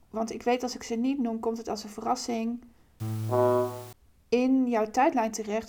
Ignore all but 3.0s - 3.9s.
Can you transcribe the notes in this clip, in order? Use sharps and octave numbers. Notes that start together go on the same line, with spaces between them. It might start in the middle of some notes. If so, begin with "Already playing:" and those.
Already playing: A2
B2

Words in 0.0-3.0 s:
Want ik weet als ik ze niet noem, komt het als een verrassing